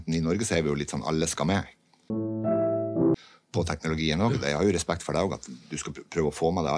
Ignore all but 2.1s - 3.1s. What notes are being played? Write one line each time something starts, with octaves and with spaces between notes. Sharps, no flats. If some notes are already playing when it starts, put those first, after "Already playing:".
Already playing: A2 A3
A2 G3 E5
C3 E3 G3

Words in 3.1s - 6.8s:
på teknologien òg. Jeg har jo respekt for deg òg, at du skal prøve å få med deg